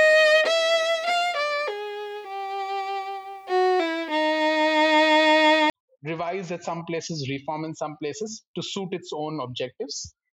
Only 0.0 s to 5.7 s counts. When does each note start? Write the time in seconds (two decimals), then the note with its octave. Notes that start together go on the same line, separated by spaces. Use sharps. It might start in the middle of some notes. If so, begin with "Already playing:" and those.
Already playing: D#5
0.47 E5
1.07 F5
1.37 D5
1.68 G#4
2.28 G4
3.49 F#4
3.79 E4
4.10 D#4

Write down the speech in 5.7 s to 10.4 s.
revise at some places, reform in some places to suit its own objectives.